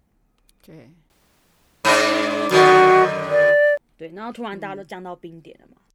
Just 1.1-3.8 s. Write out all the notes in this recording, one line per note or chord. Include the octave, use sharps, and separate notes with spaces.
G#2 D4
F#2 D3 D#3 F#4
D5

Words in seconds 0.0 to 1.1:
对